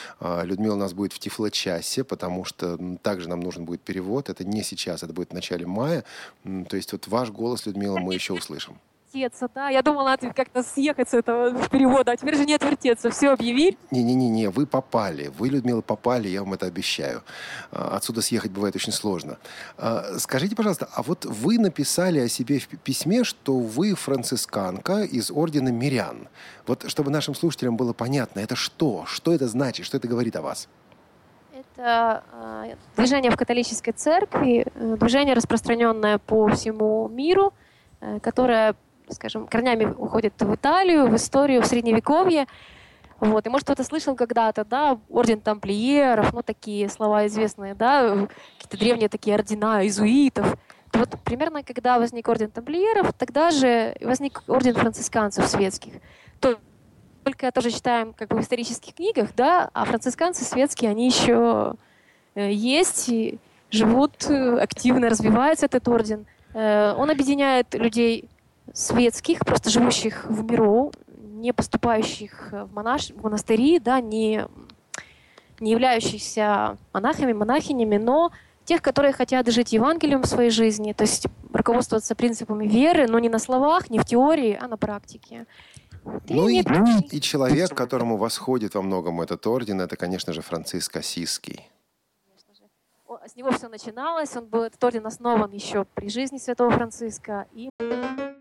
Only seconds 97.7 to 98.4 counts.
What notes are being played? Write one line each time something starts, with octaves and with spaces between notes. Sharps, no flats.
A#3
B3
C4
C#4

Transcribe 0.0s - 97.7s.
А, Людмила у нас будет в Тифло-часе, потому что также нам нужен будет перевод. Это не сейчас, это будет в начале мая. То есть вот ваш голос, Людмила, мы еще услышим отвертеться, да. Я думала как-то съехать с этого перевода, а теперь же не отвертеться. Все, объявили. Не-не-не, вы попали. Вы, Людмила, попали, я вам это обещаю. А, отсюда съехать бывает очень сложно. А, скажите, пожалуйста, а вот вы написали о себе в письме, что вы францисканка из ордена мирян. Вот чтобы нашим слушателям было понятно, это что? Что это значит? Что это говорит о вас? Это э, движение в католической церкви, э, движение, распространенное по всему миру, э, которое скажем, корнями уходит в Италию, в историю, в Средневековье. Вот. И, может, кто-то слышал когда-то, да, орден тамплиеров, ну, такие слова известные, да, какие-то древние такие ордена иезуитов. То вот примерно, когда возник орден тамплиеров, тогда же возник орден францисканцев светских. То, только тоже читаем как бы в исторических книгах, да, а францисканцы светские, они еще э, есть, и живут э, активно, развивается этот орден. Э, он объединяет людей светских, просто живущих в миру, не поступающих в, монаш... в монастыри, да, не, не являющихся монахами, монахинями, но тех, которые хотят жить Евангелием в своей жизни, то есть руководствоваться принципами веры, но не на словах, не в теории, а на практике. Ну и, и человек, которому восходит во многом этот орден, это, конечно же, Франциск Осиский. С него все начиналось, он был, этот орден основан еще при жизни святого Франциска, и